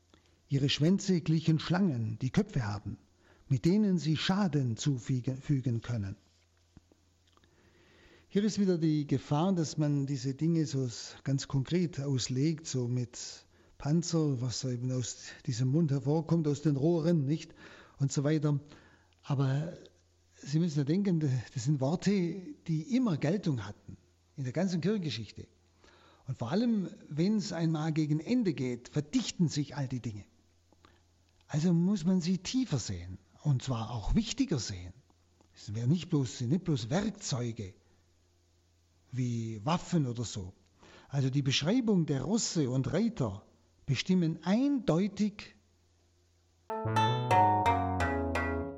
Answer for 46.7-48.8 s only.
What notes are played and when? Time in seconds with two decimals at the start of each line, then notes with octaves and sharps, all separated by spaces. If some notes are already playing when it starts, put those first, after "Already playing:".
Already playing: A3
46.85 A2
46.96 A4
47.08 B2
47.31 G#2 F#3
47.66 F#2 A#3
48.00 E2 C#3
48.35 C#3